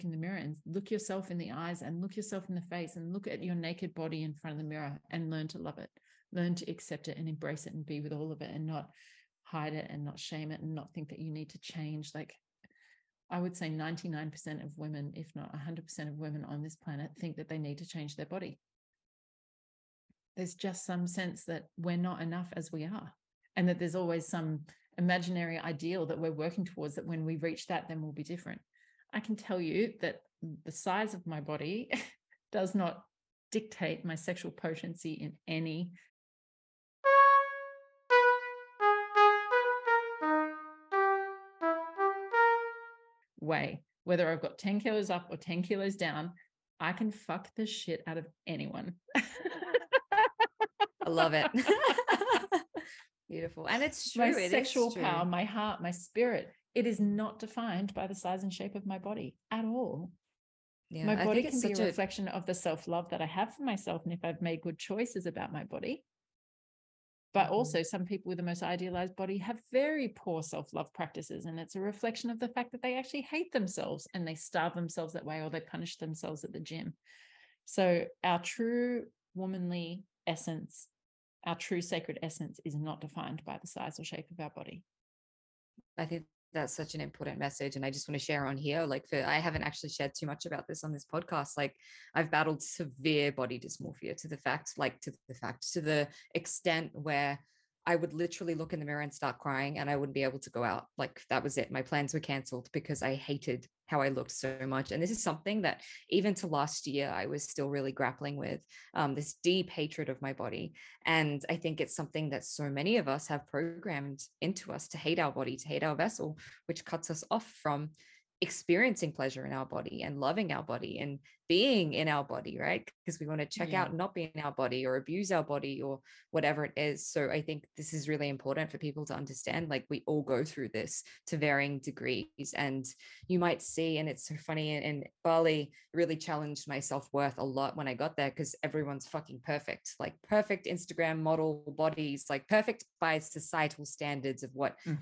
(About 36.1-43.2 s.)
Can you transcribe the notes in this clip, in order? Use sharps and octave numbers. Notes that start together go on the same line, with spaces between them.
C#5
B4
G#4
G#4
B4
A#4
D#4
G4
E4
G4
A#4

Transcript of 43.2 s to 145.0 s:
way. Whether I've got 10 kilos up or 10 kilos down, I can fuck the shit out of anyone. I love it. Beautiful. And it's true. My it sexual true. power, my heart, my spirit, it is not defined by the size and shape of my body at all. Yeah, my body can be a reflection of the self love that I have for myself. And if I've made good choices about my body, but mm-hmm. also, some people with the most idealized body have very poor self love practices. And it's a reflection of the fact that they actually hate themselves and they starve themselves that way or they punish themselves at the gym. So, our true womanly essence, our true sacred essence is not defined by the size or shape of our body. I think that's such an important message and i just want to share on here like for i haven't actually shared too much about this on this podcast like i've battled severe body dysmorphia to the fact like to the fact to the extent where I would literally look in the mirror and start crying and I wouldn't be able to go out. Like that was it. My plans were canceled because I hated how I looked so much. And this is something that even to last year, I was still really grappling with um, this deep hatred of my body. And I think it's something that so many of us have programmed into us to hate our body, to hate our vessel, which cuts us off from experiencing pleasure in our body and loving our body and being in our body, right? Because we want to check yeah. out not be in our body or abuse our body or whatever it is. So I think this is really important for people to understand. Like we all go through this to varying degrees. And you might see, and it's so funny, and Bali really challenged my self-worth a lot when I got there because everyone's fucking perfect, like perfect Instagram model bodies, like perfect by societal standards of what mm-hmm.